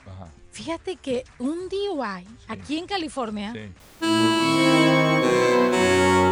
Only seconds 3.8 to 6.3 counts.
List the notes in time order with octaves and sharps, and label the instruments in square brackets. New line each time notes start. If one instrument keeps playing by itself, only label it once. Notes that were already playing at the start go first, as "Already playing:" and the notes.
[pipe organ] A#2 A3 [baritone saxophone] E4
[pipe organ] D#3 C4 C#6
[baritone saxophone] B2 [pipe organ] F#3 E4 C5
[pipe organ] F#2 C#4 [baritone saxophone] F#3